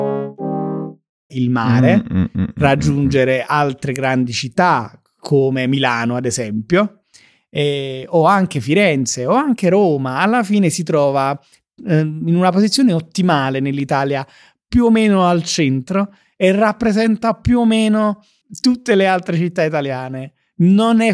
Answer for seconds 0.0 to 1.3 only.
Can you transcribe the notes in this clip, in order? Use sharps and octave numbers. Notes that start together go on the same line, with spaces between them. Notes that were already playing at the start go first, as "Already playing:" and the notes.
Already playing: C#3 G#3 C#4
D#3 G3 C4 G4